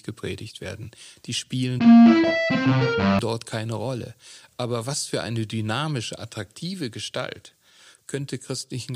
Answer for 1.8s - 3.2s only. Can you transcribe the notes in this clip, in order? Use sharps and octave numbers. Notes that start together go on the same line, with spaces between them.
A#3
E4
E5
C4
C3
A#4
G2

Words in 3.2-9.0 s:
dort keine Rolle. Aber was für eine dynamische, attraktive Gestalt könnte christlichen